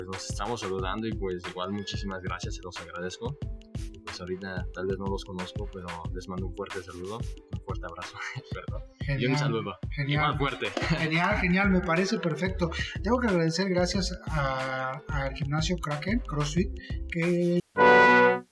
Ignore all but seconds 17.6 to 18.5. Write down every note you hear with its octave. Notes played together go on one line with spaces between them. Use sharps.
G2 D3 F#3 B3 B4
B2 F#3 B3